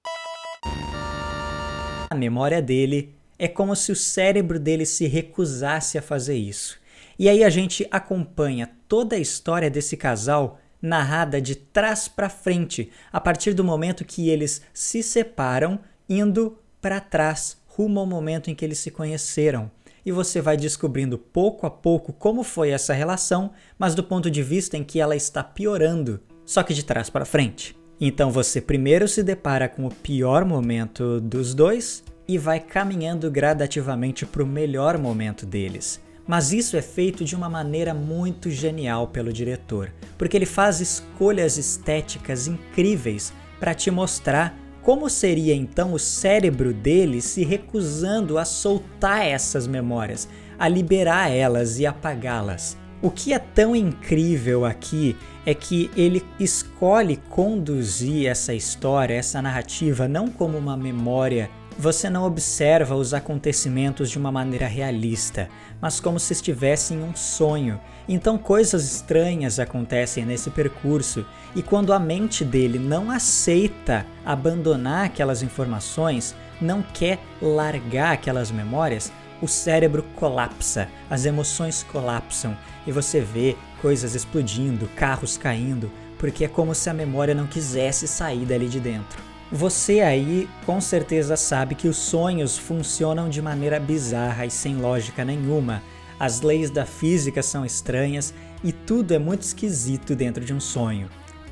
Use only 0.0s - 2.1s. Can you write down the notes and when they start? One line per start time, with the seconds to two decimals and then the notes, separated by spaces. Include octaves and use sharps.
0.05 E5 B5
0.63 G1 D2 A#5
0.93 D5 F6